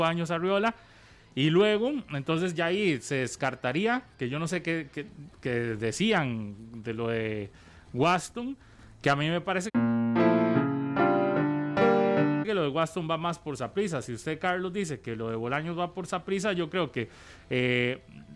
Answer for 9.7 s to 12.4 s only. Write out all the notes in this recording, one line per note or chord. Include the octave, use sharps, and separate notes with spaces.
A#2
F3 A3 E4
C#3
G3 D4 F4
D3
G3 A#3
D3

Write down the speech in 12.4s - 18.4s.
que lo de Waston va más por Saprisa. Si usted, Carlos, dice que lo de Bolaños va por Saprisa, yo creo que eh,